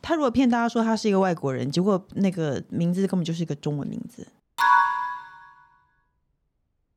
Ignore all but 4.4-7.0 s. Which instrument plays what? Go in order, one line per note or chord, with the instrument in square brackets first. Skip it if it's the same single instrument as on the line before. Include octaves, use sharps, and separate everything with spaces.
[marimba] A#5 B5 C#6 F#6 G#6